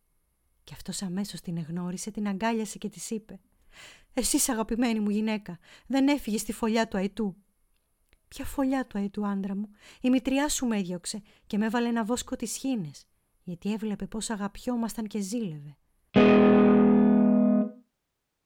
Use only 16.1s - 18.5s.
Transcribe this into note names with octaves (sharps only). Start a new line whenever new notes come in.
G#3 B3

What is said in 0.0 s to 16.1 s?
Και αυτός αμέσως την εγνώρισε, την αγκάλιασε και της είπε «Εσύ αγαπημένη μου γυναίκα, δεν έφυγες στη φωλιά του αετού». «Ποια φωλιά του αετού άντρα μου, η μητριά σου με έδιωξε και με έβαλε ένα βόσκο τις χίνες, γιατί έβλεπε πώς αγαπιόμασταν και ζήλευε.